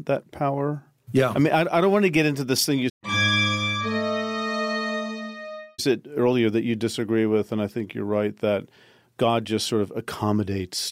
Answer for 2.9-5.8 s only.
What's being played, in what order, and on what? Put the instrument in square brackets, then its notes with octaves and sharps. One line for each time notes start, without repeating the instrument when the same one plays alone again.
[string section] G#2 D6 G#6
[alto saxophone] A3 [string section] D#5